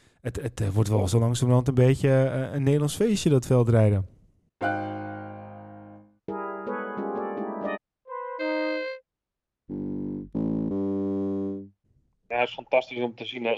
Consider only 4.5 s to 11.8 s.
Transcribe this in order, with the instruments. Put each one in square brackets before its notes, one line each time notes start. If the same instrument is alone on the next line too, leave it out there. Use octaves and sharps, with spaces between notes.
[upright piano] G#1 D#4 F5 G5 F#6
[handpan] G3 E4 G#4 A#4
G#3 B3 G#4 A4 B4 C#5
G3 G#3 C#4 F4 G4 G#4
A#3 A4 D5
G#3 A3 D#4 E4 G4
G3 D4 D5 D#5
[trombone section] B4 C5
[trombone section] D#4 [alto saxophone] C5
[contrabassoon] G1
A1
G2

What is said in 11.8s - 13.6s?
Ja, het is fantastisch om te zien.